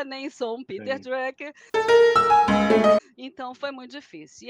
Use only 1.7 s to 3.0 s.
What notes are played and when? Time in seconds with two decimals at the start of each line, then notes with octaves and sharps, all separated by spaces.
1.74 A4
1.88 A#4
2.16 E6
2.30 G#5
2.48 C#2
2.70 A3
2.84 D#5